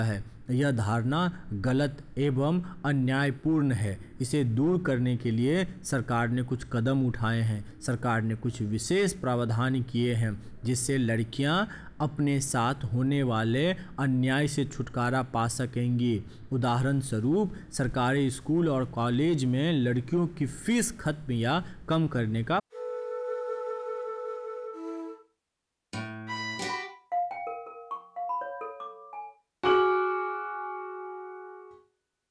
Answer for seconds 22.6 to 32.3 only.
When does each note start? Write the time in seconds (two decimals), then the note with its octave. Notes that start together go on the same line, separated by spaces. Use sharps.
22.72 A4 B4
24.73 E4
25.93 A2
26.28 B5
26.59 F#4 G4
27.12 F5
27.31 G5
27.47 A#4
27.67 A#4
27.91 C#6
28.16 F5
28.29 B5
28.41 C#5
28.61 A4
28.80 D6
29.13 G#5
29.63 F#4 G#4 G#5 D6 F6 F#7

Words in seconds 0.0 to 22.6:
है। यह धारणा गलत एवं अन्यायपूर्ण है। इसे दूर करने के लिए सरकार ने कुछ कदम उठाए हैं। सरकार ने कुछ विशेष प्रावधान किए हैं, जिससे लड़कियाँ अपने साथ होने वाले अन्याय से छुटकारा पा सकेंगी। उदाहरण स्वरूप सरकारी स्कूल और कॉलेज में लड़कियों की फ़ीस खत्म या कम करने का